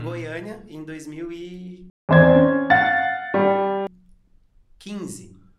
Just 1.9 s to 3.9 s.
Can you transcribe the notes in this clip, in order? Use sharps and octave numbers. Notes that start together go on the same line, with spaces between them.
E2 C4 C5 D5 G#6
C#4
F5 F#5 A6
G3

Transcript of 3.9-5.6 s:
2015.